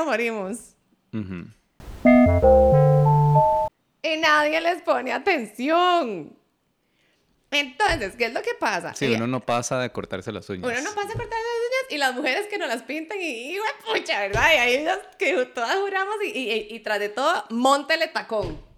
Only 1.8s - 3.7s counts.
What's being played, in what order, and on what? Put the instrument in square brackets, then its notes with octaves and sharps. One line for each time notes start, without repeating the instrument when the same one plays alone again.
[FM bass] B3 [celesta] D#5 E5 C7
[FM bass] F2
[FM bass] C#2 [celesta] A#4 C5 G5
[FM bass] D3
[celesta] A5
D#5 A5